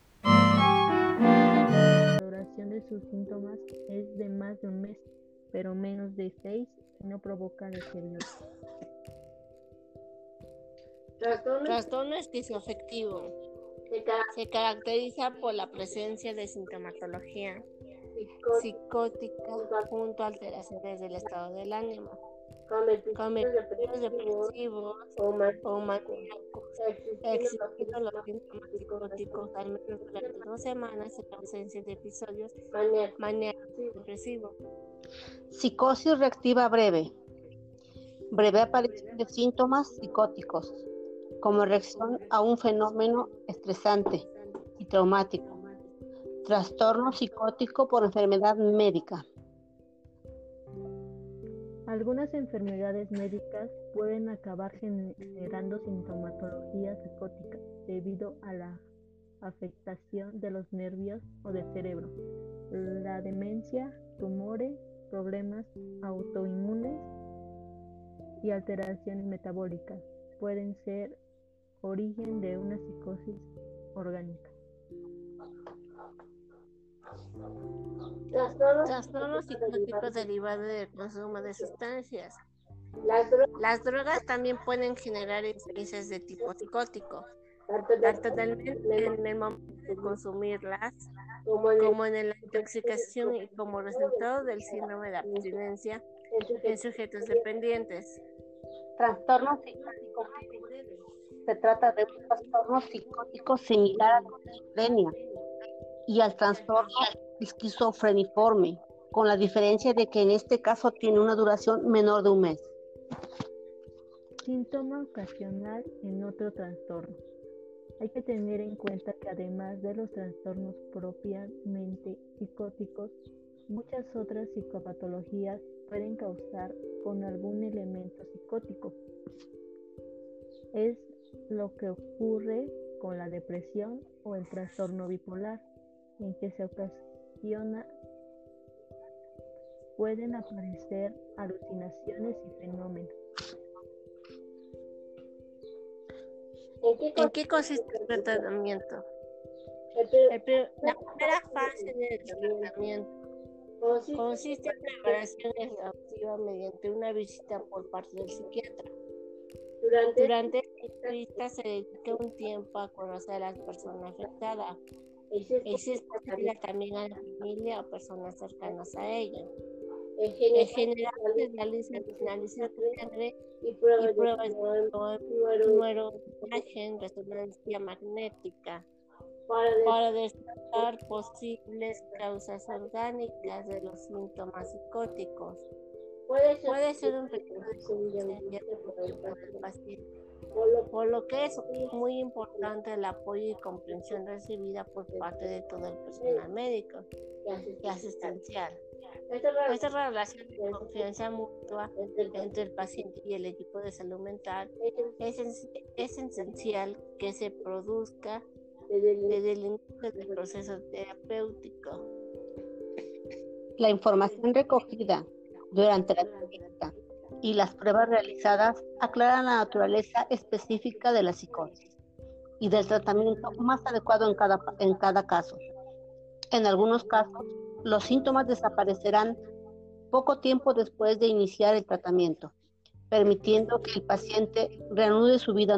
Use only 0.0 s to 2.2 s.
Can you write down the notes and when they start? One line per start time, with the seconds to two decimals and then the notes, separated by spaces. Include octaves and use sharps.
0.25 G#2 F3 A#3 D5 C6 E6
0.57 G4 G#5 C#6
0.88 E4 F#4
1.18 F3 A#3 B3 D4 F4 G4
1.68 D3 F#3 D#5 F#6